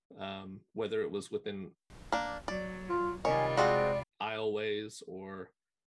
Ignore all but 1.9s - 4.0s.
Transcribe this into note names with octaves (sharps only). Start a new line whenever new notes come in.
A#3 D4
F#3 D5
F4
C3 D#3 G3 F4 C#5 G#5
F3 G#3 C4 F#4 D5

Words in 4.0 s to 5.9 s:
aisleways or,